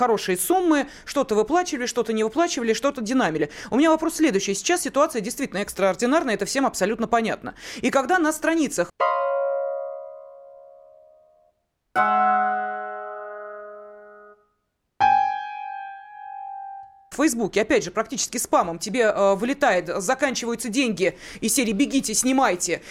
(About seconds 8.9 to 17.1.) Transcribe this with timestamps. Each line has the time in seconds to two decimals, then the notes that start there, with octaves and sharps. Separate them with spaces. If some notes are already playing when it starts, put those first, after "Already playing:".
9.00 C#5 D#5 F5 B5 C6 D#6
11.96 G#3 E5 F#5
15.00 G5 G#5